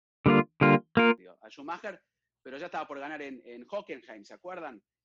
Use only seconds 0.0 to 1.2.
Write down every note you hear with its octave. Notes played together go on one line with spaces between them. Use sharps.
D3 G3 A#3 F4
D3 G3 A#3 F4
A#3 F4 A#4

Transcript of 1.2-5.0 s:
digo, a Schumacher, pero ya estaba por ganar en, en Hockenheim, ¿se acuerdan?